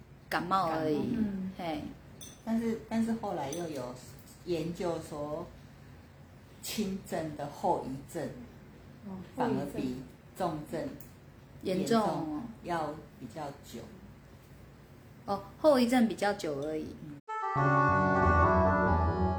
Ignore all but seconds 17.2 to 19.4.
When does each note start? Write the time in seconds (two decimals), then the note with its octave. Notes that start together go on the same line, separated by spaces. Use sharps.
17.28 A4
17.42 G4
17.56 C#3 D4 F#4
17.88 F#2
18.15 G4
18.21 E2 D4 F#4
18.43 F#2 E4
18.64 F#2 D4
18.86 E2 C#4
19.08 F#2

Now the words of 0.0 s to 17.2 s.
感冒而已。嗯嘿，但是但是后来又有研究说，轻症的后遗症哦反而比重症严重。哦要比较久。哦，后遗症比较久而已，嗯。